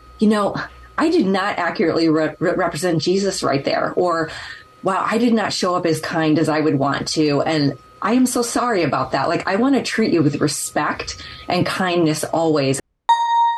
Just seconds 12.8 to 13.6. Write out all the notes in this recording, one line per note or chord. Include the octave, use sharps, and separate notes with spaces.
A#5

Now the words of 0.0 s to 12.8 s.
you know, I did not accurately re- represent Jesus right there. Or, wow, I did not show up as kind as I would want to. And I am so sorry about that. Like, I want to treat you with respect and kindness always.